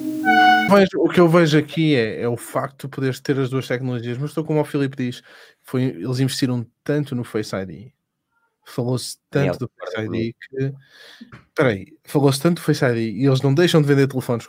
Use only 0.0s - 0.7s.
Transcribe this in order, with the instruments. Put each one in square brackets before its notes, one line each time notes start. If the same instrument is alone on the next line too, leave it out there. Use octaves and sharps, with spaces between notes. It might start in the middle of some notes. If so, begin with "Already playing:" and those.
Already playing: [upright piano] C4 D#4
[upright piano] A3 [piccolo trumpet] F#5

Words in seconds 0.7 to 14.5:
Vejo, o que eu vejo aqui é, é o facto de poderes ter as duas tecnologias, mas estou como o Filipe diz, foi, eles investiram tanto no Face ID, falou-se tanto do Face ID que. Espera aí, falou-se tanto do Face ID e eles não deixam de vender telefones por